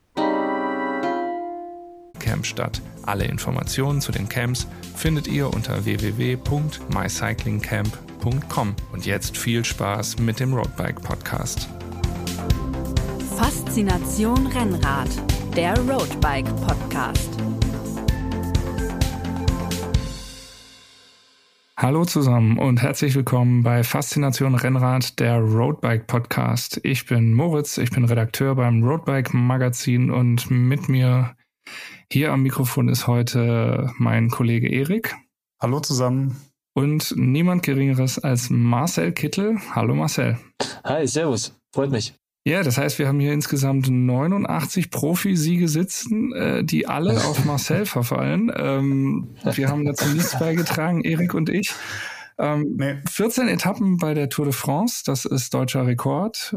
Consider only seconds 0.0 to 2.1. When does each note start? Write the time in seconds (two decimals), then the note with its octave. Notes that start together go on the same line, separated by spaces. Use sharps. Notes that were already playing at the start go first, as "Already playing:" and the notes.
0.17 C#3 G3 C4 D#4 B5
1.03 F4